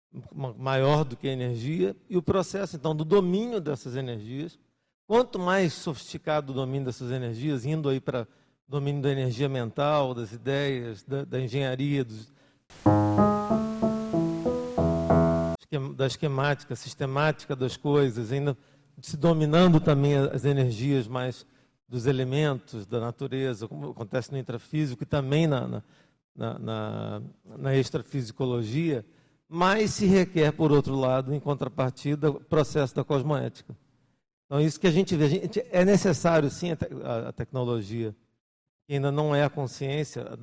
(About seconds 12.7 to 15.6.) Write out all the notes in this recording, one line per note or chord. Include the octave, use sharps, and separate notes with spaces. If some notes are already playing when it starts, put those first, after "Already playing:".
G#2
G#3
A3
A3
E3
B3
E2
E2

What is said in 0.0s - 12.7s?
maior do que a energia e o processo então do domínio dessas energias. Quanto mais sofisticado o domínio dessas energias, indo aí para o domínio da energia mental, das ideias, da, da engenharia, dos,